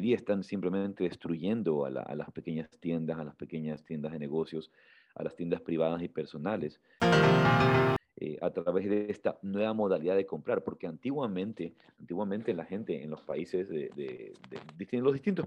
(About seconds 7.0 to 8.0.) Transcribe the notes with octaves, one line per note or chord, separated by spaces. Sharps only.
F3 A#3
D#3 G3
C3 F3
A#2
C3
C3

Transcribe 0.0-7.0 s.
día están simplemente destruyendo a, a las pequeñas tiendas, a las pequeñas tiendas de negocios, a las tiendas privadas y personales.